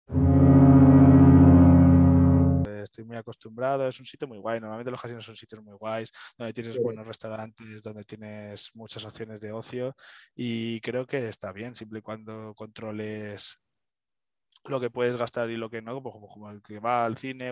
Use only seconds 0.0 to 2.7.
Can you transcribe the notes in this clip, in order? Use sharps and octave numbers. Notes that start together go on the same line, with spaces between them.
F2 C#3